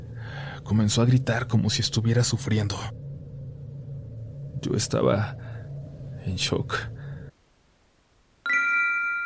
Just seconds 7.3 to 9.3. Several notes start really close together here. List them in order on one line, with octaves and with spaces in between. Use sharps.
F6 B6 D7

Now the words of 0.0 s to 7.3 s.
comenzó a gritar como si estuviera sufriendo. Yo estaba en shock.